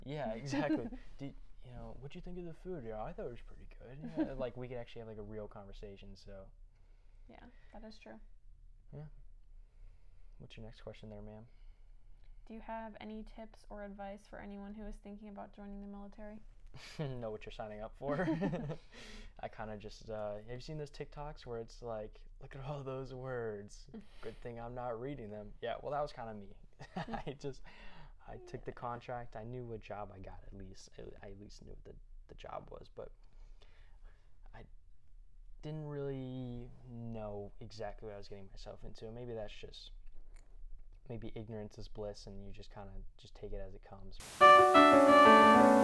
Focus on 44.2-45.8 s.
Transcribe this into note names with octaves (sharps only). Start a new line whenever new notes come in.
F#4 D5
F#4
D4 E5
C#4
C#4 D5
A3
A3
B3
C#4